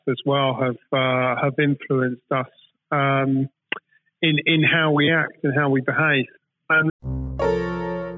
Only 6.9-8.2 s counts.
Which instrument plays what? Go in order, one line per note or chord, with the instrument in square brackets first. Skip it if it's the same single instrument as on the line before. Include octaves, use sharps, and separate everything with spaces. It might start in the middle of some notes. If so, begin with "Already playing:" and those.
[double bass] C2
[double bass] F3 [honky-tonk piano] A4 A#4 C#5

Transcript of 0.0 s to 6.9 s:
as well have uh, have influenced us. Um, in in how we act and how we behave. And